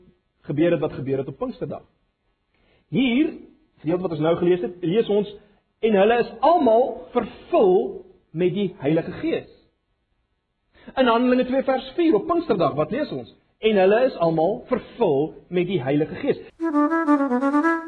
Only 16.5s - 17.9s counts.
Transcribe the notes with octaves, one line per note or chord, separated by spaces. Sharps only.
E4
D4
E4
D4
C#4
B3
C#4
D4
E4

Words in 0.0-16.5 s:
gebeur dit wat gebeur het op Pinksterdag. Hier, gedeelte wat ons nou gelees het, lees ons en hulle is almal vervul met die Heilige Gees. In Handelinge 2 vers 4 op Pinksterdag, wat lees ons? En hulle is almal vervul met die Heilige Gees.